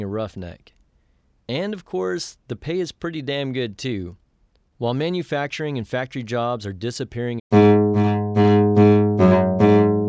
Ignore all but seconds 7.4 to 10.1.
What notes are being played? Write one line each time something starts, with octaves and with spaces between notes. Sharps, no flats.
G#2
G#2
G#2
G#2
F#2
G#2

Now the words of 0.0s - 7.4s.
a roughneck. And of course, the pay is pretty damn good too. While manufacturing and factory jobs are disappearing